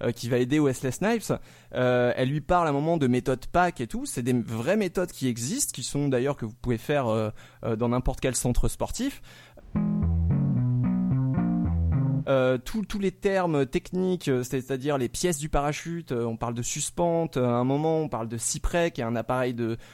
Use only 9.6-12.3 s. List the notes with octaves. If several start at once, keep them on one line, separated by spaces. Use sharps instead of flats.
E3 G#3
E2
C#3 F#3 A3
B2
F#3 B3
C3
F3 A#3 D4
E2
C3 D#3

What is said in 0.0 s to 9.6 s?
qui va aider Wesley Snipes. elle lui parle à un moment de méthodes PAC et tout. C'est des vraies méthodes qui existent, qui sont d'ailleurs que vous pouvez faire dans n'importe quel centre sportif.